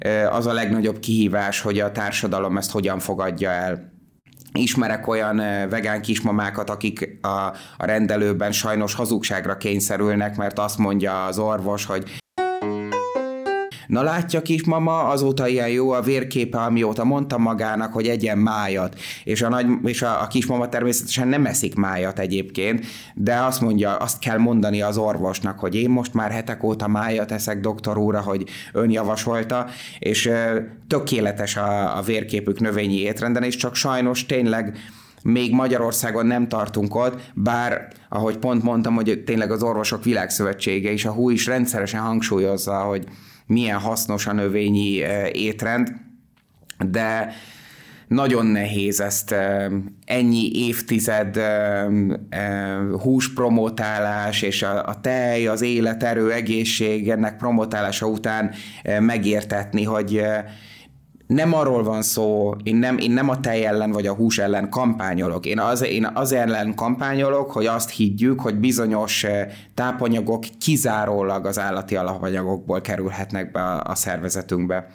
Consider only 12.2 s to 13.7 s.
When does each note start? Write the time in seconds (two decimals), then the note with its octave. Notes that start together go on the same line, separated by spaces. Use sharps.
12.38 F#4
12.61 G#2
12.92 B4
13.15 C4
13.46 G4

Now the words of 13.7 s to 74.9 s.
na látja kismama, azóta ilyen jó a vérképe, amióta mondta magának, hogy egyen májat. És a, nagy, és a, a kismama természetesen nem eszik májat egyébként, de azt mondja, azt kell mondani az orvosnak, hogy én most már hetek óta májat eszek, doktor úra, hogy ön javasolta, és tökéletes a, a vérképük növényi étrenden, és csak sajnos tényleg még Magyarországon nem tartunk ott, bár, ahogy pont mondtam, hogy tényleg az Orvosok Világszövetsége és a HU is rendszeresen hangsúlyozza, hogy milyen hasznos a növényi eh, étrend, de nagyon nehéz ezt eh, ennyi évtized eh, húspromotálás és a, tej, az életerő, egészség ennek promotálása után megértetni, hogy nem arról van szó, én nem, én nem a tej ellen vagy a hús ellen kampányolok. Én az, én az ellen kampányolok, hogy azt higgyük, hogy bizonyos eh, tápanyagok kizárólag az állati alapanyagokból kerülhetnek be a, a szervezetünkbe.